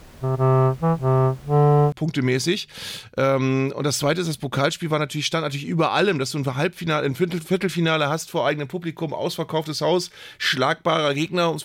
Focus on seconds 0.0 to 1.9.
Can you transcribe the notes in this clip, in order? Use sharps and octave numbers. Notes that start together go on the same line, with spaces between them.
C3
C3
E3
C3
D3